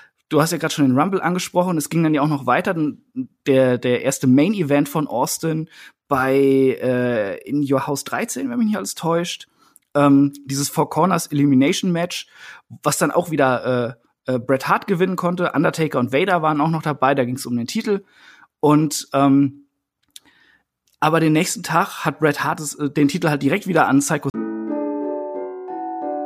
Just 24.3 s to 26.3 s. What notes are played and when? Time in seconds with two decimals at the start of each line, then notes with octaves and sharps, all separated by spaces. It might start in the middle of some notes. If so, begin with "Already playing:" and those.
24.34 A3 C#4 E4 A4
24.67 D4 G#4 D5 A5
25.01 F#4 A4 D5 A5
25.34 C#4 F#4 B4
25.68 E4 B4 F#5 A5
26.02 D4 F#4 B4 D5 F#5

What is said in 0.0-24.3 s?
du hast ja gerade schon den Rumble angesprochen. Es ging dann ja auch noch weiter. Der der erste Main Event von Austin bei äh, in Your House 13, wenn mich nicht alles täuscht. Ähm, dieses Four Corners Elimination Match, was dann auch wieder äh, äh, Bret Hart gewinnen konnte. Undertaker und Vader waren auch noch dabei. Da ging es um den Titel und ähm, aber den nächsten Tag hat Bret Hart äh, den Titel halt direkt wieder an Psycho